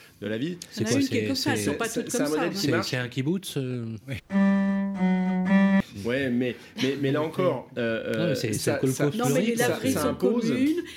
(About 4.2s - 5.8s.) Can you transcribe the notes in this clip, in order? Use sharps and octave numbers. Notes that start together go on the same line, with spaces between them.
G3
F#3
G3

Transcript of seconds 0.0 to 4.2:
de la vie. A quoi, c'est- comme ça, elles c'est- sont pas c'est- toutes c'est comme un ça. modèle hein. qui C'est marche. c'est un kibbutz euh,